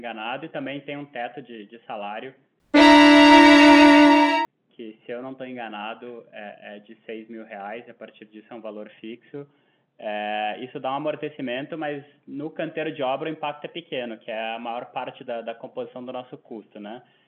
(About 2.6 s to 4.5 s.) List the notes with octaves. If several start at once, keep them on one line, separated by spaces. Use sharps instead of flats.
D4 E4 A#5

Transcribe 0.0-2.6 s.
enganado, e também tem um teto de, de salário